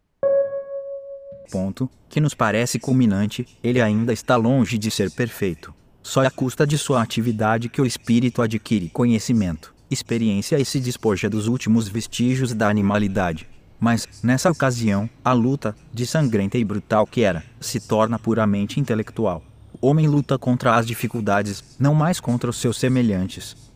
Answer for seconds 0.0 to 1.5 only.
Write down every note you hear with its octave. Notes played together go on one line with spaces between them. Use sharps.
C#5